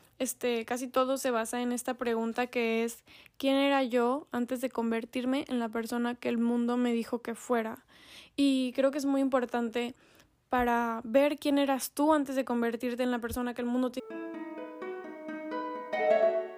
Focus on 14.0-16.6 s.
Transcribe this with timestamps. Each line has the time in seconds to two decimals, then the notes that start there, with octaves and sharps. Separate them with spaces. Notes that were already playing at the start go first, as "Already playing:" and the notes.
Already playing: A4
14.10 E4
14.34 D#4
14.57 B4
14.82 F#4
15.04 D#4
15.28 D#4
15.51 B4
15.75 D#4
15.93 D#5 F#5
15.99 A4
16.10 C#5 E5
16.22 F#4